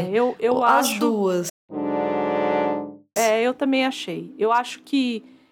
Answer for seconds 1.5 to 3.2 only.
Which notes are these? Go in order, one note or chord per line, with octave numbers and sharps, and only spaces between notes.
G#2 D3 F#3 D4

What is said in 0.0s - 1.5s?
É, eu, eu As acho, duas.